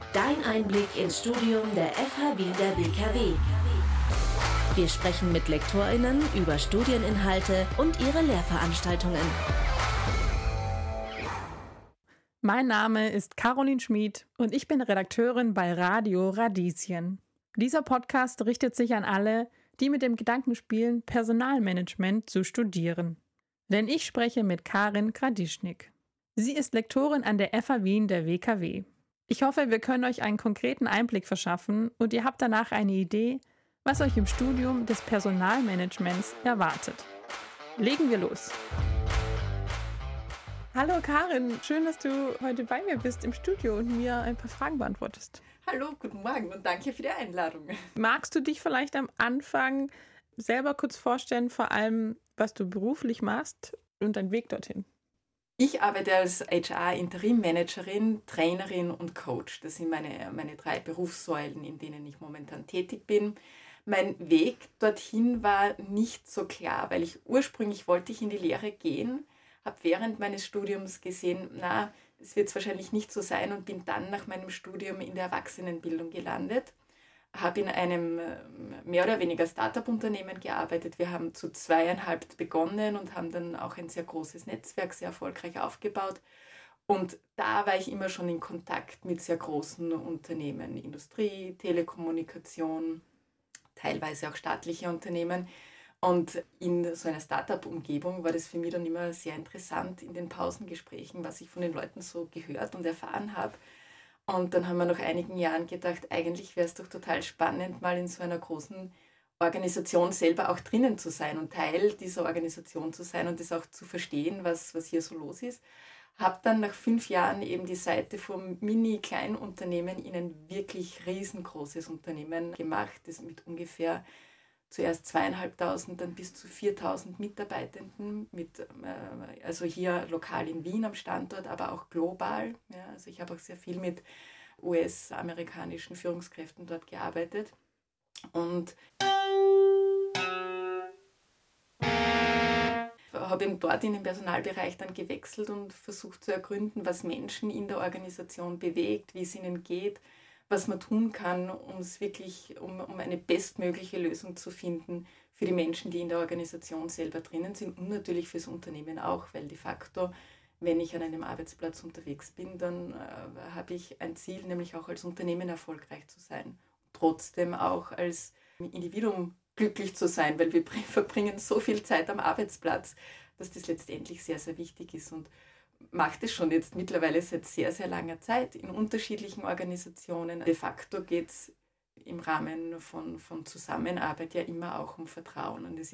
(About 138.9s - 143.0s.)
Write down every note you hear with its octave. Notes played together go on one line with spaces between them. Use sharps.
G4
F#3
A#3 B3 G#4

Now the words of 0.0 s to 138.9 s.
Dein Einblick ins Studium der FH Wien der WKW. Wir sprechen mit LektorInnen über Studieninhalte und ihre Lehrveranstaltungen. Mein Name ist Caroline Schmid und ich bin Redakteurin bei Radio Radieschen. Dieser Podcast richtet sich an alle, die mit dem Gedanken spielen, Personalmanagement zu studieren. Denn ich spreche mit Karin Gradischnik. Sie ist Lektorin an der FA Wien der WKW. Ich hoffe, wir können euch einen konkreten Einblick verschaffen und ihr habt danach eine Idee, was euch im Studium des Personalmanagements erwartet. Legen wir los! Hallo Karin, schön, dass du heute bei mir bist im Studio und mir ein paar Fragen beantwortest. Hallo, guten Morgen und danke für die Einladung. Magst du dich vielleicht am Anfang selber kurz vorstellen, vor allem was du beruflich machst und dein Weg dorthin? Ich arbeite als HR-Interim-Managerin, Trainerin und Coach. Das sind meine, meine drei Berufssäulen, in denen ich momentan tätig bin. Mein Weg dorthin war nicht so klar, weil ich ursprünglich wollte ich in die Lehre gehen, habe während meines Studiums gesehen, na, es wird wahrscheinlich nicht so sein und bin dann nach meinem Studium in der Erwachsenenbildung gelandet. Habe in einem äh, mehr oder weniger Startup-Unternehmen gearbeitet. Wir haben zu zweieinhalb begonnen und haben dann auch ein sehr großes Netzwerk sehr erfolgreich aufgebaut. Und da war ich immer schon in Kontakt mit sehr großen Unternehmen, Industrie, Telekommunikation, teilweise auch staatliche Unternehmen. Und in so einer Startup-Umgebung war das für mich dann immer sehr interessant in den Pausengesprächen, was ich von den Leuten so gehört und erfahren habe. Und dann haben wir nach einigen Jahren gedacht, eigentlich wäre es doch total spannend, mal in so einer großen Organisation selber auch drinnen zu sein und Teil dieser Organisation zu sein und das auch zu verstehen, was, was hier so los ist. Habe dann nach fünf Jahren eben die Seite vom Mini-Kleinunternehmen in ein wirklich riesengroßes Unternehmen gemacht, das mit ungefähr zuerst zweieinhalbtausend, dann bis zu 4000 Mitarbeitenden, mit, äh, also hier lokal in Wien am Standort, aber auch global. Ja, also ich habe auch sehr viel mit US-amerikanischen Führungskräften dort gearbeitet und